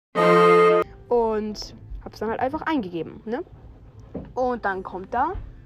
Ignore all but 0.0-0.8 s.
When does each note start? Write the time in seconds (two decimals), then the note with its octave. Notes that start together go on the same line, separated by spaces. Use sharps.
0.16 F3 D#4 A4 C5 D#5